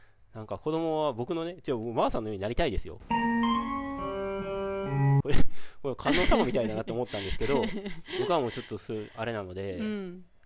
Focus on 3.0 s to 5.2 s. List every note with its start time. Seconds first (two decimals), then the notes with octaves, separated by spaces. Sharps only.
3.10 A#3 A#5
3.43 C6
3.55 C#4 C#6
3.98 G3
4.42 G3
4.86 C#3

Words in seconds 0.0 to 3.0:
なんか子供は僕のね、ちょ、僕マーさんのようになりたいですよ。